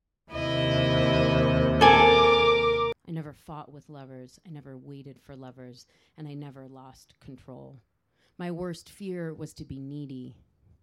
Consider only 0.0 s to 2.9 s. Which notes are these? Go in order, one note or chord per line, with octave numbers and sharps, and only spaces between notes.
D#2 C3 E4 D#5
A4 A#4 G#5 D6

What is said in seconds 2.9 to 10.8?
I never fought with lovers. I never waited for lovers, and I never lost control. My worst fear was to be needy.